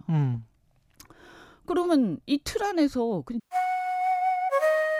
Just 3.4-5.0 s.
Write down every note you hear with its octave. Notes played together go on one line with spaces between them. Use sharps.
F#5
C#5
D#5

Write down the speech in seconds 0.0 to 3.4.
음. 그러면 이틀 안에서 그냥